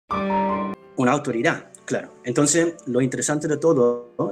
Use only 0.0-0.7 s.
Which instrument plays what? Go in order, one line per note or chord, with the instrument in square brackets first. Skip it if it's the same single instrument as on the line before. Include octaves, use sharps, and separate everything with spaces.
[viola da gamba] G3 [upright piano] D6
[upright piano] A#5
C6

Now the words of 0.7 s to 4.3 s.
una autoridad, claro. Entonces, lo interesante de todo ¿no?